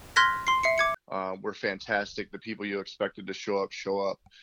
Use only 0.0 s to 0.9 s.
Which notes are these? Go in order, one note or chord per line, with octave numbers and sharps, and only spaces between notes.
C6 F6 F#6 G#6 A#6 B6
C6 C7
E5 C7 C#7
D6 G#6 C#7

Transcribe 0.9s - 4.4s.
uh, were fantastic. The people you expected to show up, show up.